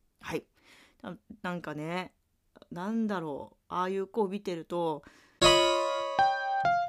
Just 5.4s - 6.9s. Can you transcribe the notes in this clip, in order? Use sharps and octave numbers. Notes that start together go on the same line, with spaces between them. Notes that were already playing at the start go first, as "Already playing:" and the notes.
F4 C#5 D#5 B5
G5
F5